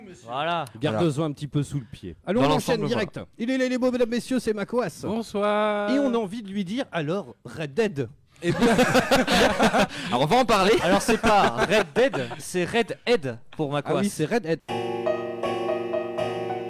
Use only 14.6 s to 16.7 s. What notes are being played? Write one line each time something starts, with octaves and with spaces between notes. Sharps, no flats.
A#2 F#3 C4 G#5
D#5
A#2 F#3 C4 C#5
D#5
D#5
A#2 F#3 C4 D#5
F#5